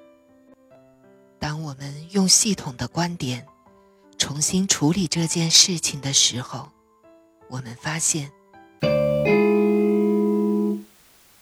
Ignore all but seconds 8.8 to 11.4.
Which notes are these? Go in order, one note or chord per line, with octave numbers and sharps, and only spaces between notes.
D2 C5 D5
G#3 E4 F4 G#4